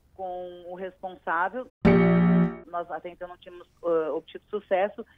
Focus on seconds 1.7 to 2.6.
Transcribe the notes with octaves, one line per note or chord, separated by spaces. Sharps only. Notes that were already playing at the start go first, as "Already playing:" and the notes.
A#1 F3 G4 C#7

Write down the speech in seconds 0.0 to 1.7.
com o responsável.